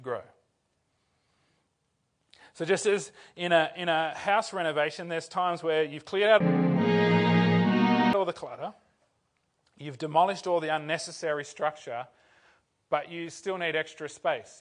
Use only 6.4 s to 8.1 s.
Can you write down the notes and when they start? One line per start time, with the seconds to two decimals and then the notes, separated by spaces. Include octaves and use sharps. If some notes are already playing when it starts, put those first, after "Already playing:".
Already playing: D3 F3 G#3 C4
6.78 A2 F3 A#3 D#4 G#4
7.66 B2 G3 A#3 D#4 F#4